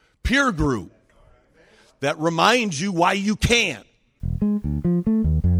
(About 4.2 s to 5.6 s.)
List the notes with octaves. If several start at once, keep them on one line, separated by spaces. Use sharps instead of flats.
E1
G#3
D2
F3
A3
D#2
F2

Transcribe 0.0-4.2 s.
peer group that reminds you why you can't